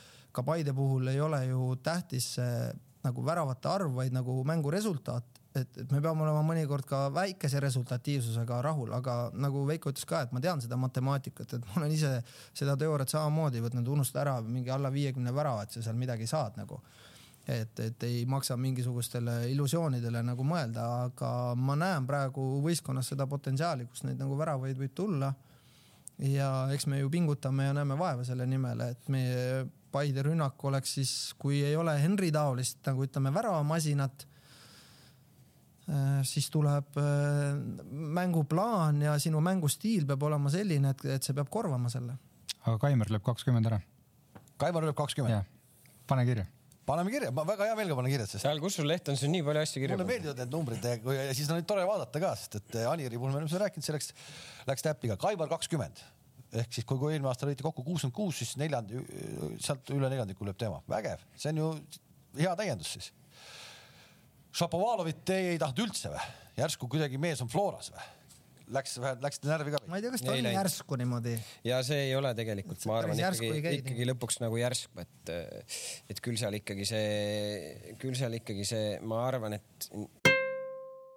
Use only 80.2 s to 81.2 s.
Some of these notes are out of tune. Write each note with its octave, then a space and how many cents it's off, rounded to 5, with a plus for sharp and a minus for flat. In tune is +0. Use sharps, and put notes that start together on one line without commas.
C5 +15